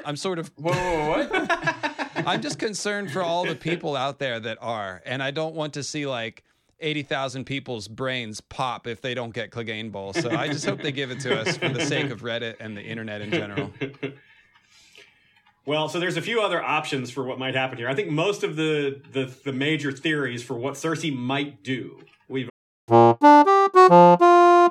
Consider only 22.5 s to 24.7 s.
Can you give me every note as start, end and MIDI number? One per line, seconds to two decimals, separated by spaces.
22.90 23.11 46
23.23 23.42 62
23.46 23.66 67
23.75 23.87 66
23.90 24.14 53
24.21 24.66 65